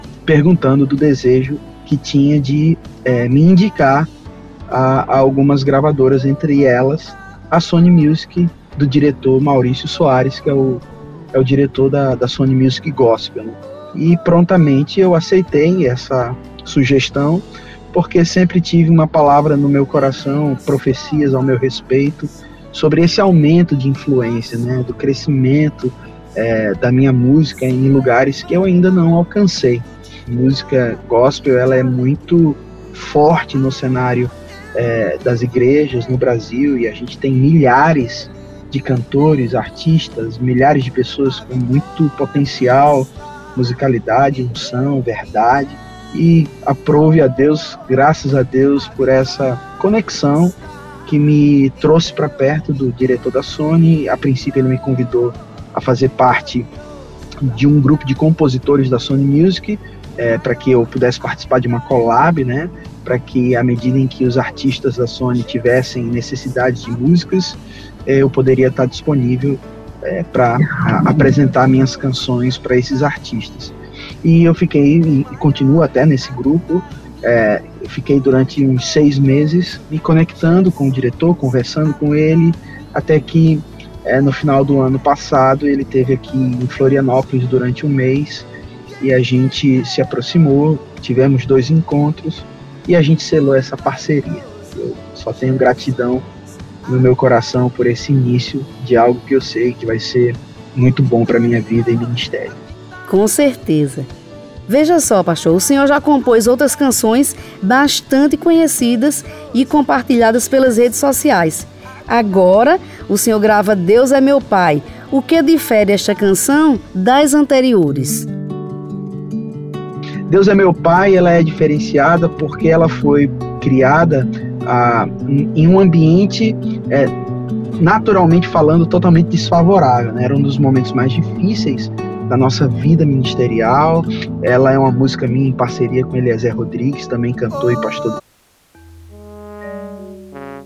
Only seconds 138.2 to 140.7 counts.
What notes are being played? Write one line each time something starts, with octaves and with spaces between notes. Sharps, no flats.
E2
G#3
G3 D5 A#6
F#4
C#3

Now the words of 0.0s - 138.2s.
perguntando do desejo que tinha de é, me indicar a, a, algumas gravadoras, entre elas a Sony Music do diretor Maurício Soares, que é o, é o diretor da, da Sony Music Gospel. Né? E prontamente eu aceitei essa sugestão, porque sempre tive uma palavra no meu coração, profecias ao meu respeito, sobre esse aumento de influência, né, do crescimento é, da minha música em lugares que eu ainda não alcancei. música gospel ela é muito forte no cenário é, das igrejas no Brasil e a gente tem milhares de cantores, artistas, milhares de pessoas com muito potencial, musicalidade, unção, verdade. E aprove a Deus, graças a Deus, por essa conexão que me trouxe para perto do diretor da Sony. A princípio, ele me convidou a fazer parte de um grupo de compositores da Sony Music, é, para que eu pudesse participar de uma collab, né? Para que, à medida em que os artistas da Sony tivessem necessidade de músicas, é, eu poderia estar disponível é, para apresentar minhas canções para esses artistas. E eu fiquei, e continuo até nesse grupo, é, fiquei durante uns seis meses me conectando com o diretor, conversando com ele, até que é, no final do ano passado ele teve aqui em Florianópolis durante um mês e a gente se aproximou, tivemos dois encontros e a gente selou essa parceria. Eu só tenho gratidão no meu coração por esse início de algo que eu sei que vai ser muito bom para minha vida e ministério. Com certeza. Veja só, pastor, o senhor já compôs outras canções bastante conhecidas e compartilhadas pelas redes sociais. Agora, o senhor grava Deus é meu Pai. O que difere esta canção das anteriores? Deus é meu Pai, ela é diferenciada porque ela foi criada ah, em um ambiente, é, naturalmente falando, totalmente desfavorável. Né? Era um dos momentos mais difíceis da nossa vida ministerial. Ela é uma música minha em parceria com Eliezer Rodrigues, também cantor e pastor do